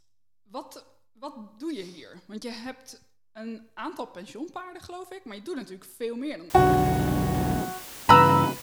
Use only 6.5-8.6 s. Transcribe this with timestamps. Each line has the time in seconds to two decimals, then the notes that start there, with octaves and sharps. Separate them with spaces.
6.55 F1 B1 D3 F#4
8.09 G2 C#3 E3 B4 A#5 B5 E6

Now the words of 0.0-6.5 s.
Wat, wat doe je hier? Want je hebt een aantal pensioenpaarden, geloof ik, maar je doet natuurlijk veel meer dan